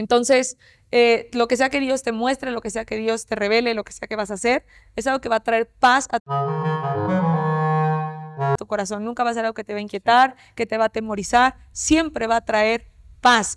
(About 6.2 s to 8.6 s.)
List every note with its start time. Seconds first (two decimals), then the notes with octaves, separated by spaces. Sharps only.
6.29 C#3
6.47 D#3
6.63 D#3
6.82 C#3
6.94 G#2
7.07 F#3
7.21 E3
7.33 D#3
8.39 C#3